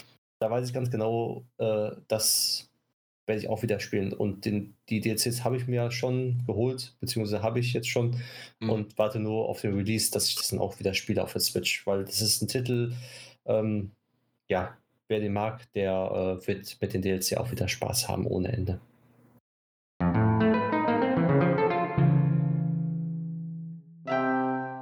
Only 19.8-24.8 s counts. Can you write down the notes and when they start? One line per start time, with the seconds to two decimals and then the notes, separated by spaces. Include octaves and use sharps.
20.00 F2
20.14 A2
20.40 A3
20.54 B4
20.72 D#4
20.88 A#3
21.02 C4
21.17 E3
21.29 C#3
21.41 F3
21.58 A4
21.70 F4
21.98 C#3 E3
24.07 C3 E5 F5 G5